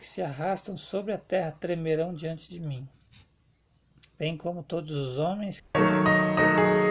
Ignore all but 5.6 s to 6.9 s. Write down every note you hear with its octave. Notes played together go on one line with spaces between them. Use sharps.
D#3 F#3 A3 C#5
D#5
D#3 F#3 A3 D#5
G#4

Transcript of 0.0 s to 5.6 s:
que se arrastam sobre a terra tremerão diante de mim bem como todos os homens